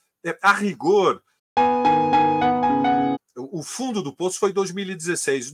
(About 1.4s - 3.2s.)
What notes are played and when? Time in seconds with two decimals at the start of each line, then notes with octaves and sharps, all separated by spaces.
1.57 B3 G#5
1.85 D#3 G#5
2.13 D#3 G#5
2.41 B3 F#5
2.63 G#5
2.69 C#3
2.84 F#5
2.98 C#3